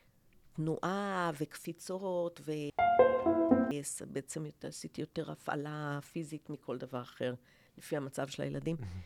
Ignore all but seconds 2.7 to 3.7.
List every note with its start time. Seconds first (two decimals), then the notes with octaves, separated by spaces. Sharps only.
2.79 F5
2.99 C5
3.26 E4
3.51 C4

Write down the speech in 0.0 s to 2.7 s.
תנועה וקפיצות,